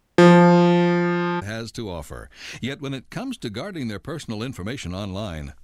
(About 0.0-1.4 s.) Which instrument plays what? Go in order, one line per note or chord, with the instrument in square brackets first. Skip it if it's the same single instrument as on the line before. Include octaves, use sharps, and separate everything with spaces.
[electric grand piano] F3